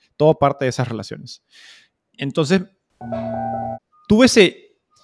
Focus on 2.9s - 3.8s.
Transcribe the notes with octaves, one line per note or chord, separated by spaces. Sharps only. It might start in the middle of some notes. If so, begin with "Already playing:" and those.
A#2 F#5
E5
F#5
G5
F#5
E5
F#5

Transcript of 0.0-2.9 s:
Todo parte de esas relaciones. Entonces,